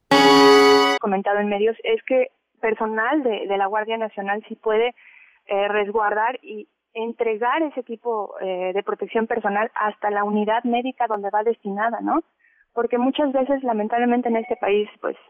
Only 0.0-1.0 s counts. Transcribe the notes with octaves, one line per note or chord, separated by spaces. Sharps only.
C#4 G#4 F#5 B5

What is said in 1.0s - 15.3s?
comentado en medios, es que personal de, la Guardia Nacional sí puede eh, resguardar y entregar ese equipo eh, de protección personal hasta la unidad médica donde va destinada, ¿no? Porque muchas veces, lamentablemente, en este país, pues,